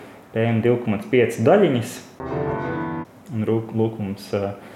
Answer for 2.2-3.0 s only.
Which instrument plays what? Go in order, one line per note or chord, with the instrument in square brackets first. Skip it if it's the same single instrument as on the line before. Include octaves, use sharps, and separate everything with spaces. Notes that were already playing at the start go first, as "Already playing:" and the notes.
Already playing: [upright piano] E2 [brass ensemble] C3
[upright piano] D3 F3 A3 D4
G2
E3 B3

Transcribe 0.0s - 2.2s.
PM2,5 daļiņas.